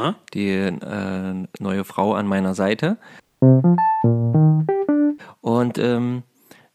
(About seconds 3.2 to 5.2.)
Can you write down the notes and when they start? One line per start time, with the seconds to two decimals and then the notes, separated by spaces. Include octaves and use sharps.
3.42 C3
3.64 F3
3.78 A5
4.04 A#2
4.34 D#3
4.69 G4
4.89 D4